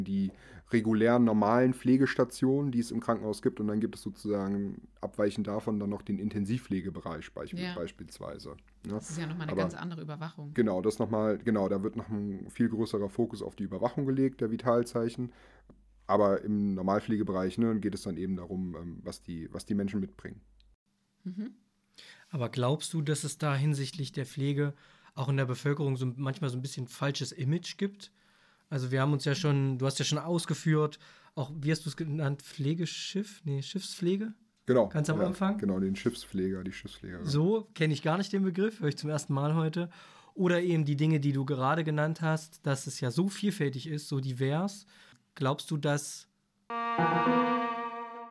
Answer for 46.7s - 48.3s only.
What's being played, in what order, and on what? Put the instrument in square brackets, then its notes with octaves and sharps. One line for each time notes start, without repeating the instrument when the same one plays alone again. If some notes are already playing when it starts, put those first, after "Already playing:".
Already playing: [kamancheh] A#3
[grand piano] E3
E3
B3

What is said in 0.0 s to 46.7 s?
die regulären normalen Pflegestationen, die es im Krankenhaus gibt. Und dann gibt es sozusagen abweichend davon dann noch den Intensivpflegebereich beisp ja. beispielsweise. Ja. Das ist ja nochmal eine Aber, ganz andere Überwachung. Genau, das nochmal, genau, da wird noch ein viel größerer Fokus auf die Überwachung gelegt, der Vitalzeichen. Aber im Normalpflegebereich ne, geht es dann eben darum, ähm, was, die, was die Menschen mitbringen. Mhm. Aber glaubst du, dass es da hinsichtlich der Pflege auch in der Bevölkerung so manchmal so ein bisschen falsches Image gibt? Also wir haben uns ja schon, du hast ja schon ausgeführt, auch wie hast du es genannt, Pflegeschiff? Nee, Schiffspflege? Genau. Ganz am ja, Anfang? Genau, den Schiffspfleger, die Schiffspfleger. So kenne ich gar nicht den Begriff, höre ich zum ersten Mal heute. Oder eben die Dinge, die du gerade genannt hast, dass es ja so vielfältig ist, so divers Glaubst du, dass